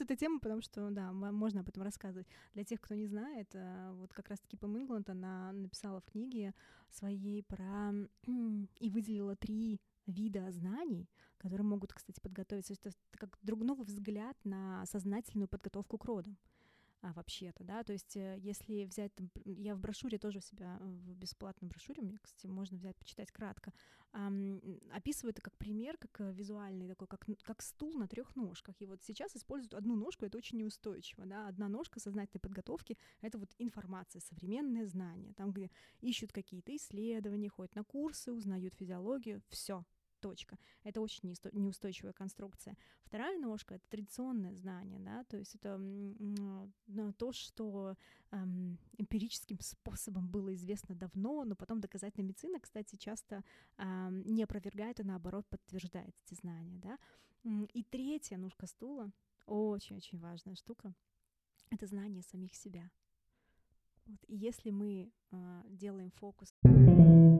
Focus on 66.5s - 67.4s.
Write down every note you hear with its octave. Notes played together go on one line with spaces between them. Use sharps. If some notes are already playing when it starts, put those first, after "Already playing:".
B2
C3
F3
E3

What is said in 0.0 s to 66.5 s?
это тема, потому что, да, можно об этом рассказывать. Для тех, кто не знает, э, вот как раз-таки Пэм Ингланд, она написала в книге своей про... и выделила три вида знаний, которые могут, кстати, подготовиться. Это как друг новый взгляд на сознательную подготовку к родам а, вообще-то, да, то есть э, если взять, там, я в брошюре тоже у себя, в бесплатной брошюре, мне, кстати, можно взять, почитать кратко, эм, описываю это как пример, как э, визуальный такой, как, как стул на трех ножках, и вот сейчас используют одну ножку, это очень неустойчиво, да, одна ножка сознательной подготовки, это вот информация, современное знание, там, где ищут какие-то исследования, ходят на курсы, узнают физиологию, все, точка. Это очень неустойчивая конструкция. Вторая ножка— это традиционное знание, да, то есть это то, что эм, эмпирическим способом было известно давно, но потом доказательная медицина, кстати, часто эм, не опровергает, а наоборот подтверждает эти знания, да. И третья ножка стула, очень-очень важная штука, это знание самих себя. Вот. И если мы э, делаем фокус